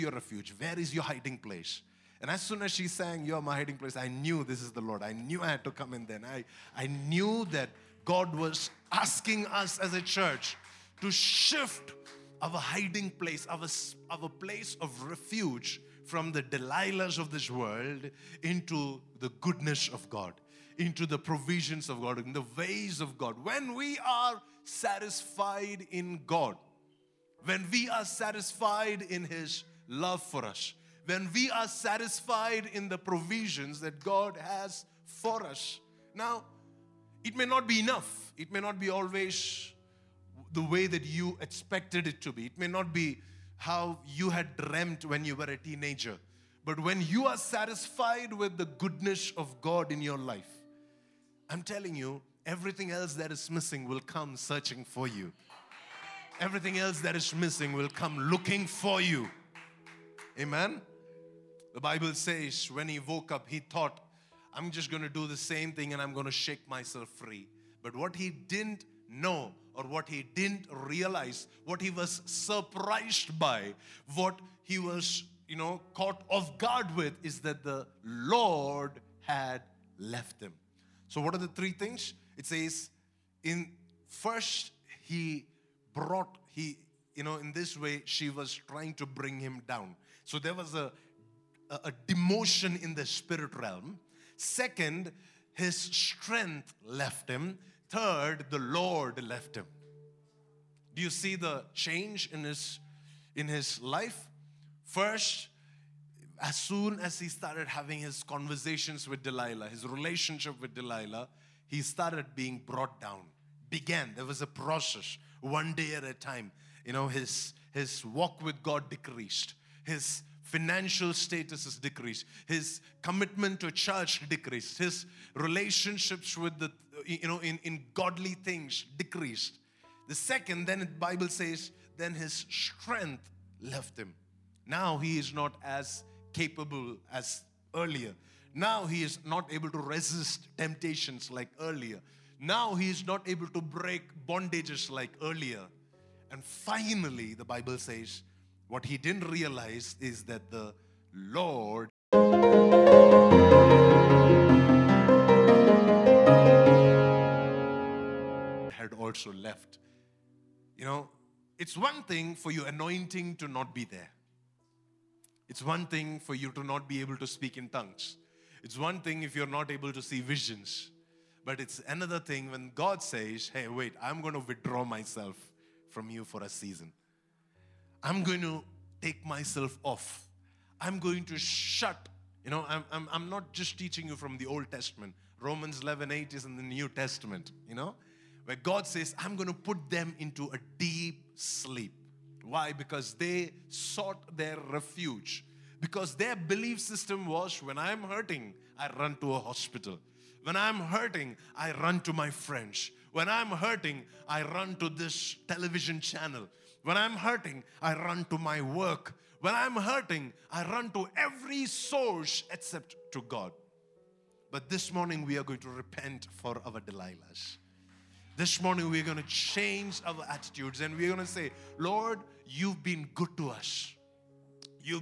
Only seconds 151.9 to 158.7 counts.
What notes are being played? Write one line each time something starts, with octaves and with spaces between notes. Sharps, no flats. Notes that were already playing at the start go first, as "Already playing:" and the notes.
G#3 C5
F4
A#4
G#3
F4 C5
C#5
G#3 C5
G#3 C5
F2 A#4
C#3 C5
C#3 A#4
C#3
C#3
F3
C3
C3
G3
C3 C5
G3 A#4
A#3 D#5
G#3
G#3
C4
C#3 D#5
C4
C#3